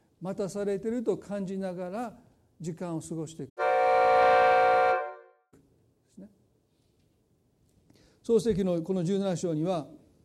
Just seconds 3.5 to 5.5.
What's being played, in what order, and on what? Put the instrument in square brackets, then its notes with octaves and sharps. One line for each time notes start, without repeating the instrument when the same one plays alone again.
[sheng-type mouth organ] F#4 A#4 C5 D5